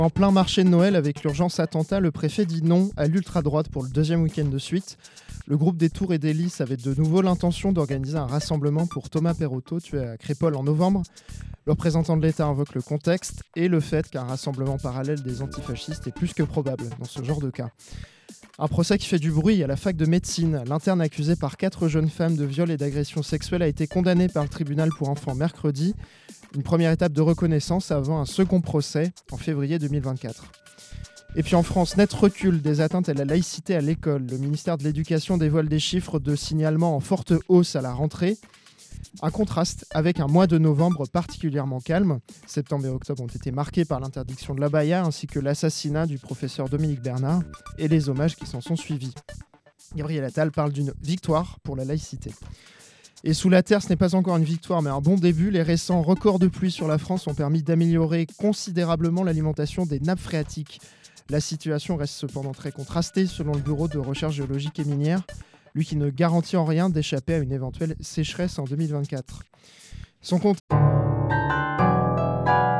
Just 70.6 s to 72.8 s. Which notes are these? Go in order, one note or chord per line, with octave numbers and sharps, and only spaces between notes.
C#2 A2 D3
A5 A#5 G6 A#6 B6
G5 C6 E6 F#6 A6
E1 B2 F#3 D5 G#5 D6
E5
B4 D5 F5 F#5 G#5 B5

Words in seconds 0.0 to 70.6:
en plein marché de Noël avec l'urgence attentat, le préfet dit non à l'ultra-droite pour le deuxième week-end de suite. Le groupe des Tours et des Lys avait de nouveau l'intention d'organiser un rassemblement pour Thomas Perotto, tué à Crépole en novembre. Le représentant de l'État invoque le contexte et le fait qu'un rassemblement parallèle des antifascistes est plus que probable dans ce genre de cas. Un procès qui fait du bruit à la fac de médecine. L'interne accusé par quatre jeunes femmes de viol et d'agression sexuelle a été condamné par le tribunal pour enfants mercredi. Une première étape de reconnaissance avant un second procès en février 2024. Et puis en France, net recul des atteintes à la laïcité à l'école. Le ministère de l'Éducation dévoile des chiffres de signalement en forte hausse à la rentrée. Un contraste avec un mois de novembre particulièrement calme. Septembre et octobre ont été marqués par l'interdiction de la baya ainsi que l'assassinat du professeur Dominique Bernard et les hommages qui s'en sont suivis. Gabriel Attal parle d'une victoire pour la laïcité. Et sous la terre, ce n'est pas encore une victoire, mais un bon début. Les récents records de pluie sur la France ont permis d'améliorer considérablement l'alimentation des nappes phréatiques. La situation reste cependant très contrastée selon le Bureau de recherche géologique et minière, lui qui ne garantit en rien d'échapper à une éventuelle sécheresse en 2024. Son compte